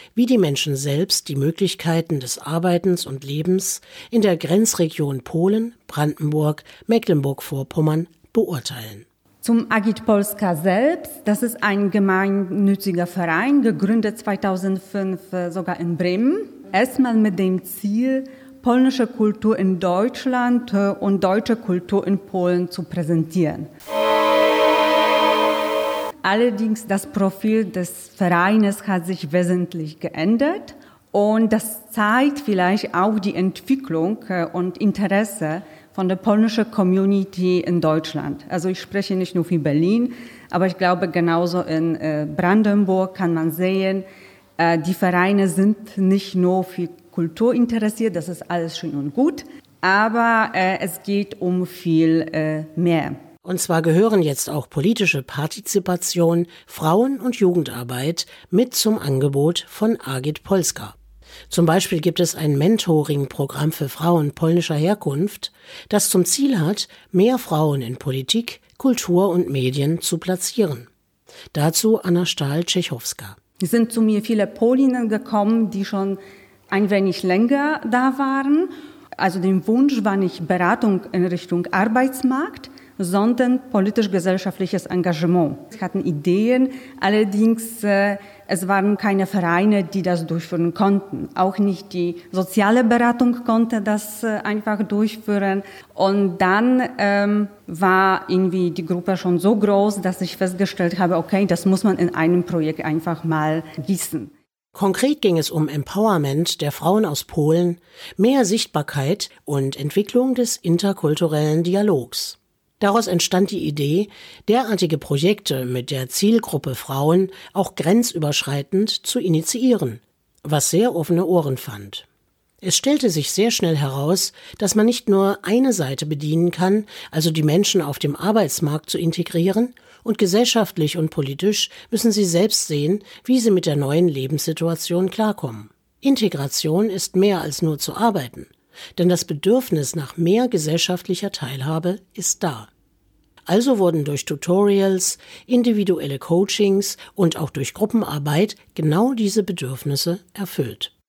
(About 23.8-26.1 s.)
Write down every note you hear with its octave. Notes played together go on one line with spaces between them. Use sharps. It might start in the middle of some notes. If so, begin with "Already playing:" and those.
A3 D#4 B4 C#5 D#5 C6